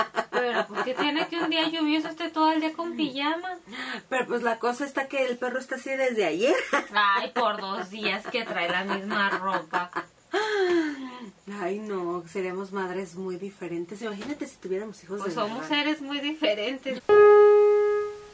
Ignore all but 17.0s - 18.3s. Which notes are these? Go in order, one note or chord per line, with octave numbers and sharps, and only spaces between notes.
G#4